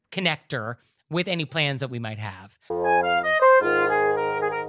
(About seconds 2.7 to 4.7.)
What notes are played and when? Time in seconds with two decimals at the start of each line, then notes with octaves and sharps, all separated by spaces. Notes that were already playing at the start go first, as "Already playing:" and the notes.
Already playing: F2 F3
2.83 G#5
3.02 F5
3.22 D#5
3.41 C5
3.61 G#2 D#3 F4
3.88 G#4
4.14 A#4
4.41 G#4
4.50 A#4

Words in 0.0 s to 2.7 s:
connector with any plans that we might have.